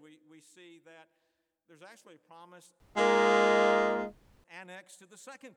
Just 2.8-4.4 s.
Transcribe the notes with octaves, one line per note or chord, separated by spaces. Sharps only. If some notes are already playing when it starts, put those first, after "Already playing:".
G#3 A#3 D#4 F4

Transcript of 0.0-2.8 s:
we, we see that there's actually a promise